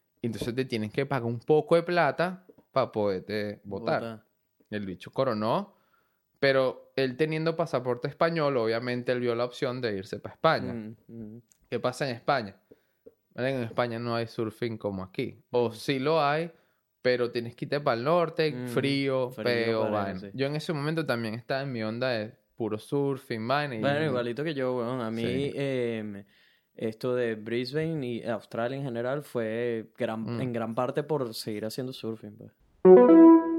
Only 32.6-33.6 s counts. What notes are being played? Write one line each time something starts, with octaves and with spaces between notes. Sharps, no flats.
F#3
B3
E4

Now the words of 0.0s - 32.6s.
Y entonces te tienes que pagar un poco de plata para poderte votar. vota. El bicho coronó. Pero él teniendo pasaporte español, obviamente él vio la opción de irse para España. Mm, mm. ¿Qué pasa en España? En España no hay surfing como aquí. O sí lo hay, pero tienes que irte para el norte, Mm, frío, frío, peo, vaina. sí. Yo en ese momento también estaba en mi onda de puro surfing, vaina. y- Bueno, igualito que yo, weón. A mí, Sí. eh, esto de Brisbane y Australia en general fue gran, Mm. en gran parte por seguir haciendo surfing, pues.